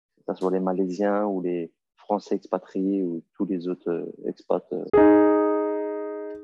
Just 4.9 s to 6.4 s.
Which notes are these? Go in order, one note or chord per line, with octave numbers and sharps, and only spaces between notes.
D#4 G#4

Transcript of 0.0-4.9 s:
Ce soit les Malaisiens ou les Français expatriés ou tous les autres expats